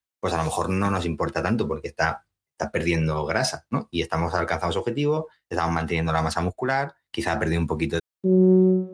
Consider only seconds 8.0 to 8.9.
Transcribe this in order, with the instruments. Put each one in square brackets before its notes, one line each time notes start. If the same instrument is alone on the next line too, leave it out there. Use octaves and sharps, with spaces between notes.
[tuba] F#3